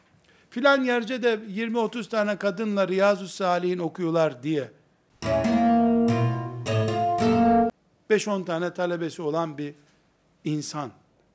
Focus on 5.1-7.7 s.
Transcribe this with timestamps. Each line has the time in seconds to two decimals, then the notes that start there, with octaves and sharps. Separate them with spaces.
5.22 E2 E3 C#4
5.44 E2 A#3 B3
6.08 B2 F4
6.66 A2 C#5 D#5
6.88 F4
7.18 F#2 A#3 A4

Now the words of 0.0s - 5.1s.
filan yerde de 20-30 tane kadınla Riyazu Salihin okuyorlar diye,